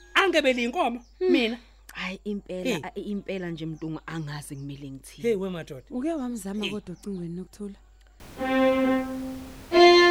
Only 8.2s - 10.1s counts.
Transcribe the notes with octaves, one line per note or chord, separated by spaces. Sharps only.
C4
F4